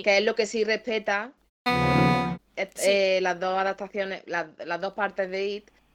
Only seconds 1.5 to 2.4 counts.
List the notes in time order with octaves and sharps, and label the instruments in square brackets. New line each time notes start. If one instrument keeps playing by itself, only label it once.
[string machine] D#2 C#3 F3 [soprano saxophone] B3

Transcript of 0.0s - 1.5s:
Que es lo que sí respeta